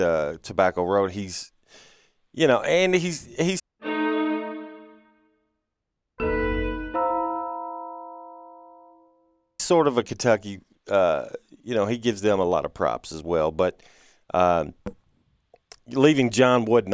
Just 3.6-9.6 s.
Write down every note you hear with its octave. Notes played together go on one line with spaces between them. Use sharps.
A3 D#4
F#1 D#2 A#3 D#4 A4 B4
E4 C5 F5 A#5 B5 E6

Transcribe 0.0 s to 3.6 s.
uh, Tobacco Road, he's you know, and he's he's